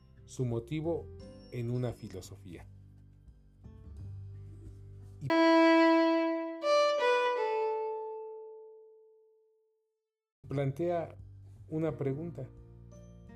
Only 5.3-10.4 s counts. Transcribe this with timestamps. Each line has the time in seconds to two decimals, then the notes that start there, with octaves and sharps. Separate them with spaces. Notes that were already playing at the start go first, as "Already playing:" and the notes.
Already playing: E4
6.63 D5
7.00 B4
7.37 A4